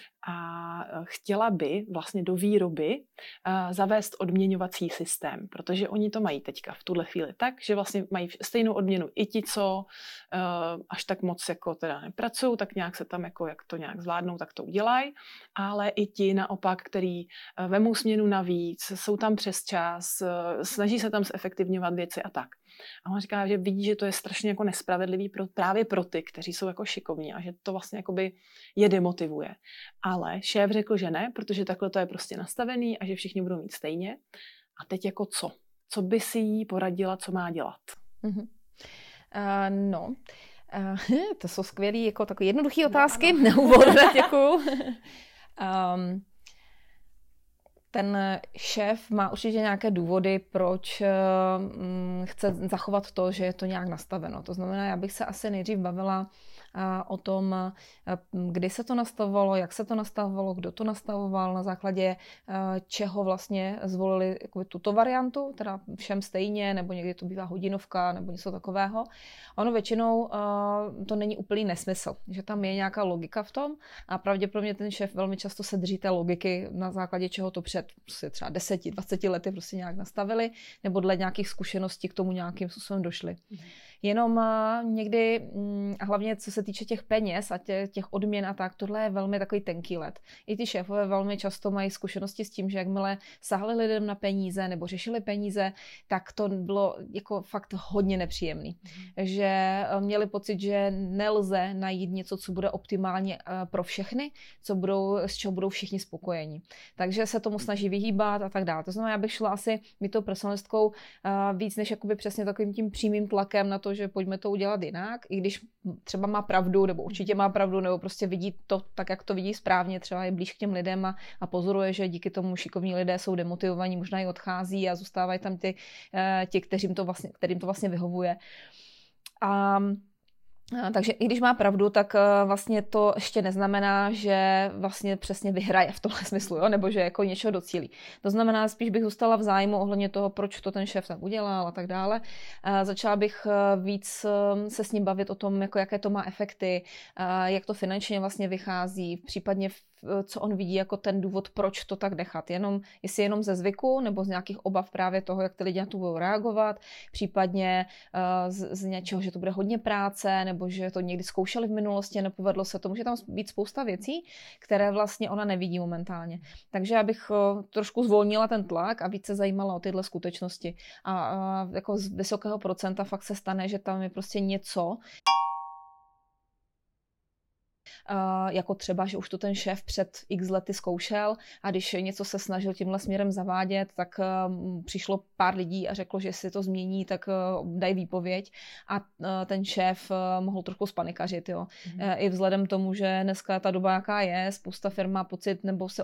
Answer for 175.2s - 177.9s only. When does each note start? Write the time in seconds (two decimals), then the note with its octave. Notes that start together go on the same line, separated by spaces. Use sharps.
175.27 G5 A#5 C#6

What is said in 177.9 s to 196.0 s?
eh, jako třeba, že už to ten šéf před x lety zkoušel a když něco se snažil tímhle směrem zavádět, tak a, eh, přišlo pár lidí a řeklo, že si to změní, tak a, dají výpověď a a ten šéf a, mohl trošku spanikařit. Jo. Mm-hmm. I vzhledem tomu, že dneska ta doba, jaká je, spousta firm má pocit nebo se